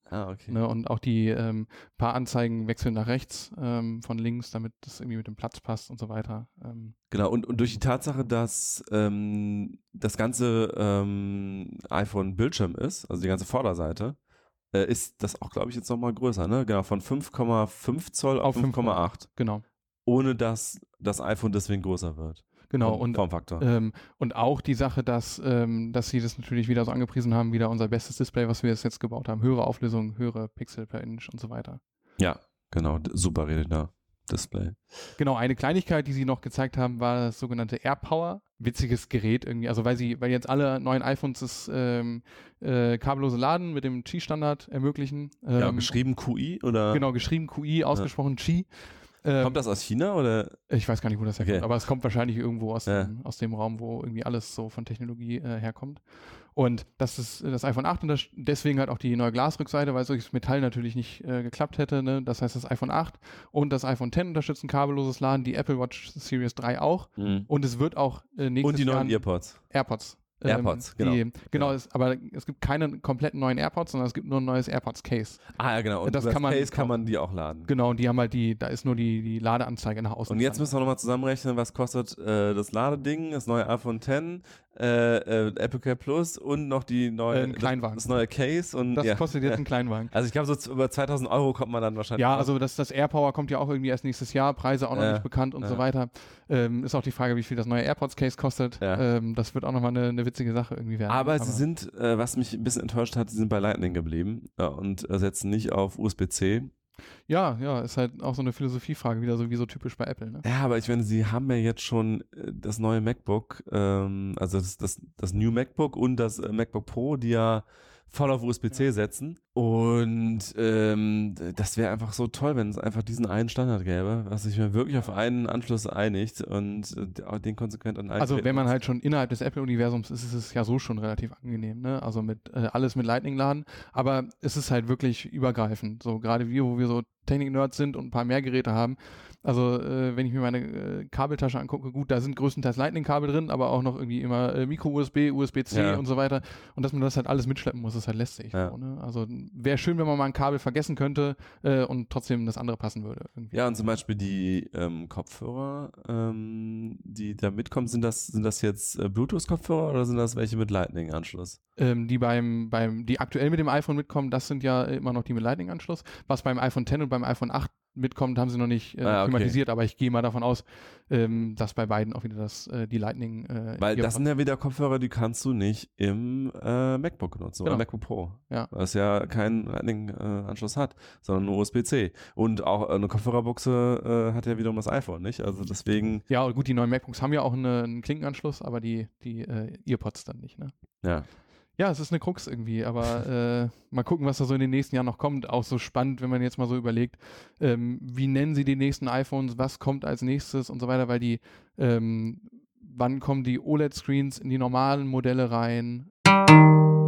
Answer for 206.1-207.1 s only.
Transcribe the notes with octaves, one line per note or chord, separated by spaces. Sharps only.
G3
D#3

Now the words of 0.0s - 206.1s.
Ah, okay. Ne? Und auch die ähm, paar Anzeigen wechseln nach rechts ähm, von links, damit das irgendwie mit dem Platz passt und so weiter. Ähm, Genau, und, und durch die Tatsache, dass ähm, das ganze ähm, iPhone Bildschirm ist, also die ganze Vorderseite, äh, ist das auch, glaube ich, jetzt nochmal größer, ne? Genau, von 5,5 Zoll auf Auf 5,8. genau, Ohne dass das iPhone deswegen größer wird. genau. Vom Und. Ähm, und auch die Sache, dass, ähm, dass sie das natürlich wieder so angepriesen haben, wieder unser bestes Display, was wir jetzt gebaut haben. Höhere Auflösung, höhere Pixel per Inch und so weiter. ja, genau, super Retina Display. Genau, eine Kleinigkeit, die sie noch gezeigt haben, war das sogenannte AirPower. Witziges Gerät irgendwie. Also weil sie, weil jetzt alle neuen iPhones das ähm, äh, kabellose Laden mit dem Qi-Standard ermöglichen. Ähm, ja, geschrieben QI oder Genau, geschrieben QI, ausgesprochen Qi. Ähm, kommt das aus China oder? Ich weiß gar nicht, wo das herkommt, Okay. aber es kommt wahrscheinlich irgendwo aus, Ja. dem, aus dem Raum, wo irgendwie alles so von Technologie äh, herkommt. Und das ist das iPhone 8 und das, deswegen halt auch die neue Glasrückseite, weil solches Metall natürlich nicht äh, geklappt hätte. Ne? Das heißt, das iPhone 8 und das iPhone 10 unterstützen kabelloses Laden, die Apple Watch Series 3 auch. Mhm. Und es wird auch äh, nächstes Und die Jahr neuen Earpods. AirPods. AirPods, die, genau. Genau, Es, aber es gibt keine kompletten neuen AirPods, sondern es gibt nur ein neues AirPods Case. Ah ja, genau. Und Das über kann man Case kann man die auch laden. Genau, und die haben halt die, da ist nur die, die Ladeanzeige nach außen. Und jetzt müssen wir nochmal zusammenrechnen, was kostet äh, das Ladeding, das neue iPhone X, äh, äh, Apple Care Plus und noch die neue, Äh, ein Kleinwagen. Das, das neue Case und das ja. kostet jetzt einen Kleinwagen. Also ich glaube, so über 2000 Euro kommt man dann wahrscheinlich. Ja, raus. also das, das AirPower kommt ja auch irgendwie erst nächstes Jahr, Preise auch noch nicht bekannt und so weiter. Ähm, ist auch die Frage, wie viel das neue AirPods Case kostet. Ähm, das wird auch nochmal eine, eine witzige Sache irgendwie werden. Aber sie sind, äh, was mich ein bisschen enttäuscht hat, sie sind bei Lightning geblieben ja, und äh, setzen nicht auf USB-C. Ja, ja, ist halt auch so eine Philosophiefrage, wieder so wie so typisch bei Apple, ne? Ja, aber ich meine, sie haben ja jetzt schon äh, das neue MacBook, ähm, also das, das, das New MacBook und das äh, MacBook Pro, die ja voll auf USB-C setzen. Und ähm, das wäre einfach so toll, wenn es einfach diesen einen Standard gäbe, was sich mir wirklich auf einen Anschluss einigt und äh, den konsequent an Also wenn man halt schon innerhalb des Apple-Universums ist, ist es ja so schon relativ angenehm, ne? Also mit äh, alles mit Lightning laden, aber es ist halt wirklich übergreifend. So gerade wir, wo wir so Technik-Nerds sind und ein paar mehr Geräte haben. Also äh, wenn ich mir meine äh, Kabeltasche angucke, gut, da sind größtenteils Lightning-Kabel drin, aber auch noch irgendwie immer äh, Micro-USB, USB-C Ja. und so weiter. Und dass man das halt alles mitschleppen muss, ist halt lästig. Ja. So, ne? Also wäre schön, wenn man mal ein Kabel vergessen könnte äh, und trotzdem das andere passen würde. Irgendwie. Ja, und zum Beispiel die ähm, Kopfhörer, ähm, die da mitkommen, sind das, sind das jetzt äh, Bluetooth-Kopfhörer oder sind das welche mit Lightning-Anschluss? Ähm, die beim, beim, die aktuell mit dem iPhone mitkommen, das sind ja immer noch die mit Lightning-Anschluss. Was beim iPhone X und beim iPhone 8 mitkommt, haben sie noch nicht äh, Ah, okay. thematisiert, aber ich gehe mal davon aus, ähm, dass bei beiden auch wieder das, äh, die Lightning äh, Weil das sind ja wieder Kopfhörer, die kannst du nicht im äh, MacBook nutzen oder Genau. MacBook Pro. Ja. Es ja keinen Lightning-Anschluss hat, sondern nur USB-C. Und auch eine Kopfhörerbuchse äh, hat ja wiederum das iPhone, nicht? Also deswegen, ja, gut, die neuen MacBooks haben ja auch eine, einen Klinkenanschluss, aber die, die äh, Earpods dann nicht, ne? ja. Ja, es ist eine Krux irgendwie, aber äh, mal gucken, was da so in den nächsten Jahren noch kommt. Auch so spannend, wenn man jetzt mal so überlegt, ähm, wie nennen sie die nächsten iPhones, was kommt als nächstes und so weiter, weil die, ähm, wann kommen die OLED-Screens in die normalen Modelle rein?